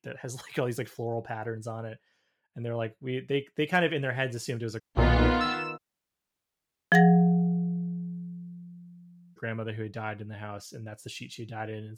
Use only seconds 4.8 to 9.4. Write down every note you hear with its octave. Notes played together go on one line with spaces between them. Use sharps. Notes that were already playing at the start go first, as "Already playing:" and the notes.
B1 A#2 D#3 B3 F4
E6
F3 G#4 F#5 A#6